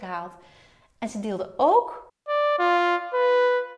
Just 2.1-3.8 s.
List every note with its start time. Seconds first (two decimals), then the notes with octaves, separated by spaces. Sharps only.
2.28 D5
2.59 F4
3.14 B4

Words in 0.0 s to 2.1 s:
gehaald. En ze deelde ook